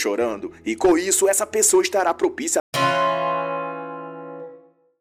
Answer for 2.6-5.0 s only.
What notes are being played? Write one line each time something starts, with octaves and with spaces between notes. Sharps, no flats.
E3 C#4 F4